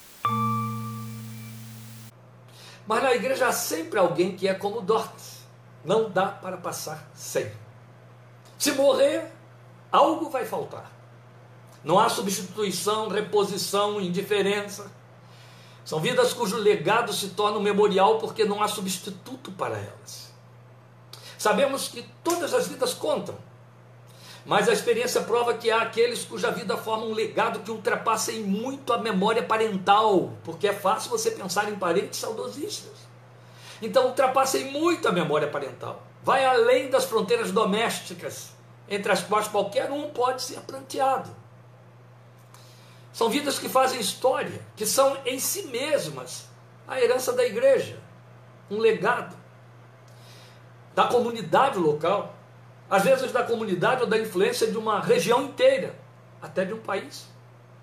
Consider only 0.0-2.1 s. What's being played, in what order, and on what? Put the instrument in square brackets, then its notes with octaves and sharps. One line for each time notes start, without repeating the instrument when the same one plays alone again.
[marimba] A#2 A3 [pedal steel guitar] D6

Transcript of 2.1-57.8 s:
Mas na igreja há sempre alguém que é como Dorcas, não dá para passar sem. Se morrer, algo vai faltar. Não há substituição, reposição, indiferença. São vidas cujo legado se torna um memorial porque não há substituto para elas. Sabemos que todas as vidas contam, mas a experiência prova que há aqueles cuja vida forma um legado que ultrapassa em muito a memória parental, porque é fácil você pensar em parentes saudosistas. Então ultrapassa em muito a memória parental. Vai além das fronteiras domésticas, entre as quais qualquer um pode ser pranteado. São vidas que fazem história, que são em si mesmas a herança da igreja, um legado da comunidade local, às vezes da comunidade ou da influência de uma região inteira, até de um país.